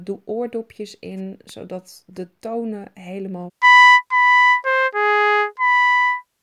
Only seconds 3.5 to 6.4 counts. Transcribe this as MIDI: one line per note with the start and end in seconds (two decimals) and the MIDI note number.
3.64 3.97 83
4.12 4.58 83
4.65 4.87 72
4.95 5.48 68
5.60 6.17 83